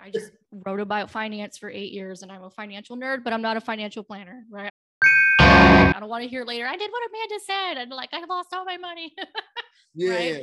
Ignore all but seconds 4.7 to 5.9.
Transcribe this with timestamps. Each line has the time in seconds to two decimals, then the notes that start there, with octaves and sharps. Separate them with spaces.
5.02 G6 C#7 D#7
5.40 C#2 F#2 F3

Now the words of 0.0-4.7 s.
I just wrote about finance for eight years and I'm a financial nerd, but I'm not a financial planner, right?